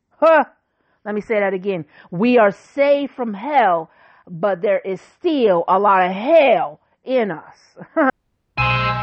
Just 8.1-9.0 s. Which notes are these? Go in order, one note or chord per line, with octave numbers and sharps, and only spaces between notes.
B1 C5 G#5 C6 E6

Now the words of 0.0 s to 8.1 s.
Huh. Let me say that again. We are saved from hell, but there is still a lot of hell in us.